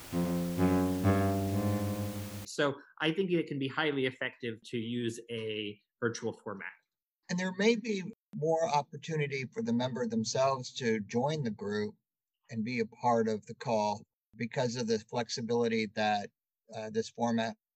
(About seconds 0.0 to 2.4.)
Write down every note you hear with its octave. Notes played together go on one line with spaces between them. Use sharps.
F2
F#2
G2
G#2